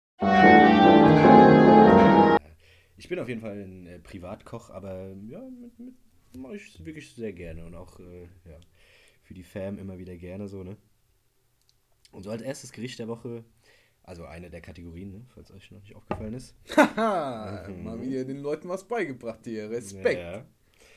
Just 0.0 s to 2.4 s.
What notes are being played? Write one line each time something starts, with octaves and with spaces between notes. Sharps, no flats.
G2 F#4
E3 A3 D4 F4
G2 G4
E3 A3 D4 F4
D#3 G#4
F#3 A3 C4 F4
D#3
F#3 A3 C4 F4
G2 A#4
E3 G#3